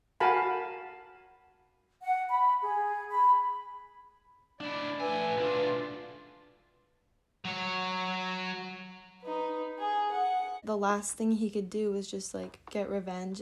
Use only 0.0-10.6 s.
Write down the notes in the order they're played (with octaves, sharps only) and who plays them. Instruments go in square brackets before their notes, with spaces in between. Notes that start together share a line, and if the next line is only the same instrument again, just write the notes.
[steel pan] F#4 A#4 F5 G#5 A5 B5
[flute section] F#5
B5
G#4
B5
[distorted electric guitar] D4 E4 [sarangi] D5
[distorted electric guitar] A3 G#5 [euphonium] B4 [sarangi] E5
[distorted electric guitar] B1 D4 [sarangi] F4
[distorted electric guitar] F#3 C#5
[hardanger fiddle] D#4 B4
G#4
F#5